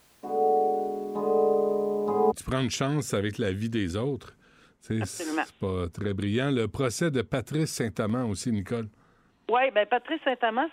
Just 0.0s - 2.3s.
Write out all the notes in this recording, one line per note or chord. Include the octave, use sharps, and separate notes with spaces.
D3 G#3 B3 F#4
D3 G#3 B3
A2 G#3 B3 G#4